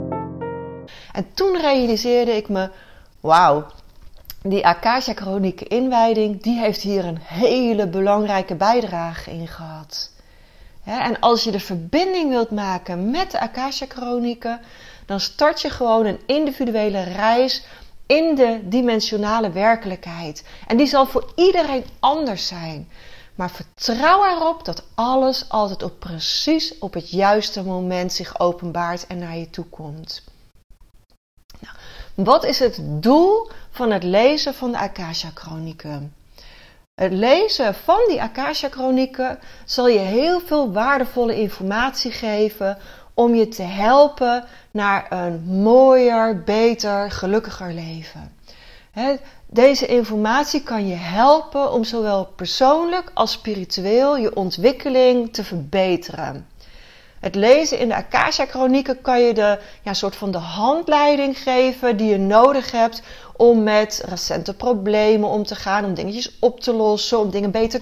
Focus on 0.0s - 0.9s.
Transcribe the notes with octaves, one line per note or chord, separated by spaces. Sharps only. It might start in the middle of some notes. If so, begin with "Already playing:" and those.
Already playing: F2 C3 D#3
A4
A#4